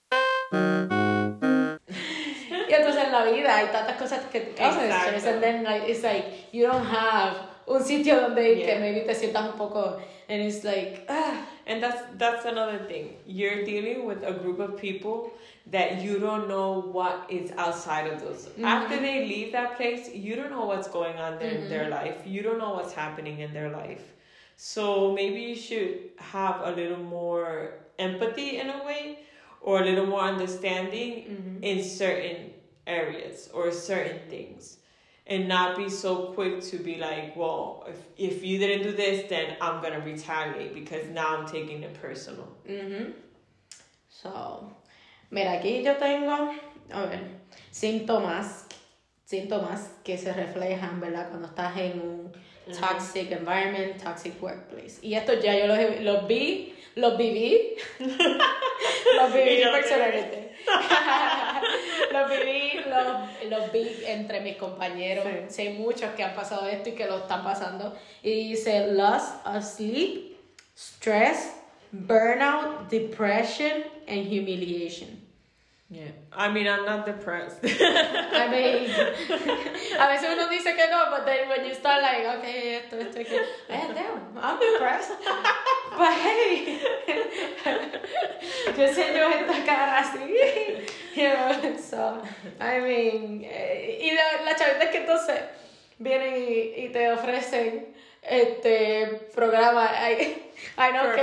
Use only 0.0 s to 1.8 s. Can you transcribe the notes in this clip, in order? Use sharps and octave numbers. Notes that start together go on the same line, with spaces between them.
C5
D#3 F#3
G#2 F#4
D#3 C4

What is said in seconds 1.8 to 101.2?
y entonces en la vida hay tantas cosas que te causan estrés. And then, like, it's like, you don't have un sitio donde ir que Yeah. maybe te sientas un poco. And it's like, ah. And that's that's another thing. You're dealing with a group of people that you don't know what is outside of those. Mm-hmm. After they leave that place, you don't know what's going on there in their mm-hmm. life. You don't know what's happening in their life. So maybe you should have a little more empathy in a way or a little more understanding mm-hmm. in certain areas or certain things. And not be so quick to be like, well, if, if you didn't do this, then I'm gonna retaliate because now I'm taking it personal. Ujú. So, mira, aquí yo tengo, a ver, síntomas, síntomas que se reflejan, ¿verdad? Cuando estás en un toxic environment, toxic workplace. Y esto ya yo los, los vi, los viví, los viví personalmente. los viví, los, los vi entre mis compañeros. Sí. Sé muchos que han pasado esto y que lo están pasando. Y dice loss of sleep, stress, burnout, depression, and humiliation. Yeah. I mean, I'm not depressed. I mean, a veces uno dice que no, but then when you start like, okay, esto, esto, esto, man, damn, I'm depressed. But hey, yo enseño esta cara así, you know, so, I mean, eh, y la, la chavita es que entonces vienen y, y te ofrecen este programa, I, I know for, que...